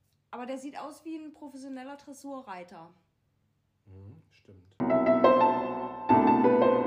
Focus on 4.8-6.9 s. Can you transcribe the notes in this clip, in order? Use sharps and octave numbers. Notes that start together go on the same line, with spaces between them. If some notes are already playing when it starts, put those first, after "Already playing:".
Already playing: C2 B2 F#3
E5
E5
C5
A5
C2 B2 A3 D4 A5
A5
B4
C5